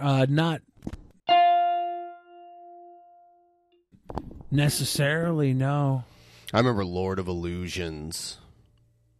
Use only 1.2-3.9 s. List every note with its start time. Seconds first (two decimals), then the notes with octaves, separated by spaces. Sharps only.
1.29 F4 F5